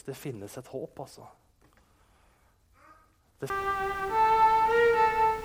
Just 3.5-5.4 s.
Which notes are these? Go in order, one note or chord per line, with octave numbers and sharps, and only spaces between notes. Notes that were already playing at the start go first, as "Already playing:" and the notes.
Already playing: G4
A4
A#4
A4